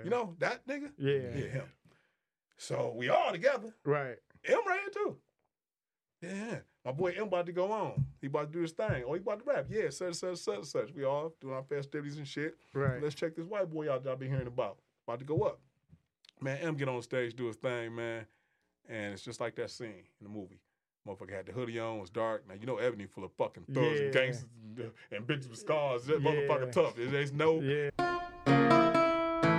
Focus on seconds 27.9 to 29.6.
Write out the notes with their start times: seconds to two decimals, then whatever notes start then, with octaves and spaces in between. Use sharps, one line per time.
27.99 F4
28.46 C#3 F3 A#3
28.70 E4
28.94 E4
29.43 A2 E3